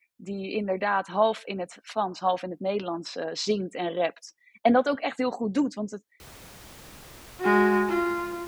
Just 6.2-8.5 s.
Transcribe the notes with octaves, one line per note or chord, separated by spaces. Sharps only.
G#3 F#4
F4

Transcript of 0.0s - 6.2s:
Die inderdaad half in het Frans, half in het Nederlands uh, zingt en rapt. En dat ook echt heel goed doet. Want het,